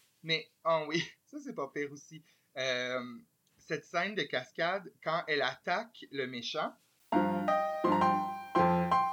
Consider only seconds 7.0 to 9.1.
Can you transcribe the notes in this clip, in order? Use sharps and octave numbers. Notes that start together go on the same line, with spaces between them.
G2 F3 F5 A#5
D#5 G5
G2 F3 C6
A#5
G5 C6
F2 F3 G5 C6
G5 C6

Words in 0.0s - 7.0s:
Mais, oh oui, ça c'est pas pire aussi. Euh, cette scène de cascade, quand elle attaque le méchant,